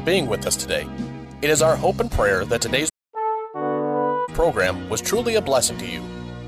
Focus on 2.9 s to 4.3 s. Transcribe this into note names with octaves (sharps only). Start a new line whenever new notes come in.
A4
D3 B3 F#4
B4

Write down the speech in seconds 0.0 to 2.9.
being with us today. It is our hope and prayer that today's